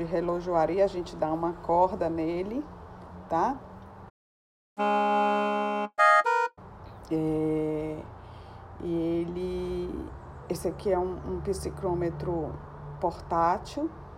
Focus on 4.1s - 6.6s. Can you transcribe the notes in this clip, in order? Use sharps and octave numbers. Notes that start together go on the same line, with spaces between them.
G#3 C#4
D#5 F5 G#5
A#4 B4